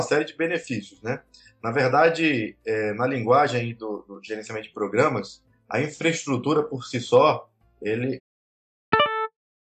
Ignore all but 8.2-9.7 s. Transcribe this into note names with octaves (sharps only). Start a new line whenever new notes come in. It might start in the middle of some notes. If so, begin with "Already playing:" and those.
A4
D5
A4